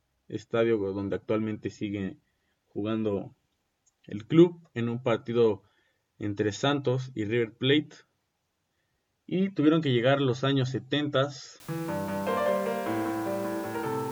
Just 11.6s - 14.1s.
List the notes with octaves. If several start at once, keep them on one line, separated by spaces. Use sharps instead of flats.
E3
G2
G2
A#3 C5
D5
G3 C5
A#3
A2
A2
G3
A2
A2
A#4
C3 A4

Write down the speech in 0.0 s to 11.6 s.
estadio donde actualmente sigue jugando el club en un partido entre Santos y River Plate. Y tuvieron que llegar los años 70,